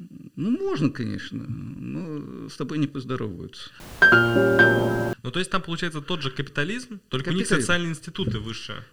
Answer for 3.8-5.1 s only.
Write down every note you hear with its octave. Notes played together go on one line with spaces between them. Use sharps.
G6
A#2 F6
G3 C#4
A#2 G6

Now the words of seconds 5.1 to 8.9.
Ну, то есть там получается тот же капитализм, только капитализм. у них социальные институты выше.